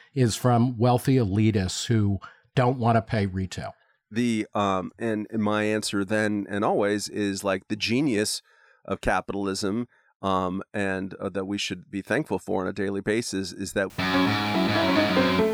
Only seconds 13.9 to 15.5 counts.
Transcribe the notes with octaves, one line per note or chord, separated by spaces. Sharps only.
F#2
C#4
G#2
F#2 E4
G#2
E4
F#2
C#4
G#2 D#4
F#2
C4
A3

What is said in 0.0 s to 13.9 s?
is from wealthy elitists who don't want to pay retail the um and, and my answer then and always is like the genius of capitalism um and uh, that we should be thankful for on a daily basis is that